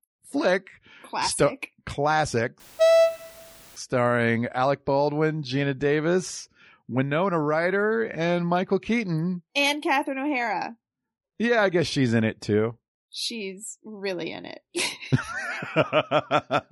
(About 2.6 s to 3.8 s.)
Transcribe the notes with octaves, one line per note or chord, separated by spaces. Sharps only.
E5